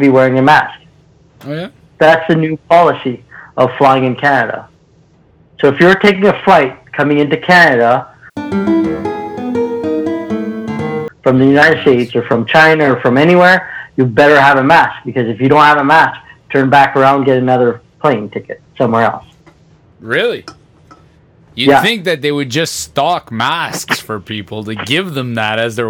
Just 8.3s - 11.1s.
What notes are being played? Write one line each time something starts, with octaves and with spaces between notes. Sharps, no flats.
D4
G3
E4
D#2
G#4
B3
A#4
D#4
E4
A3
D3
D#3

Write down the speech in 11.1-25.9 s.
from the United States or from China or from anywhere, you better have a mask because if you don't have a mask, turn back around, get another plane ticket somewhere else. Really? You'd Yeah. think that they would just stock masks for people to give them that as they're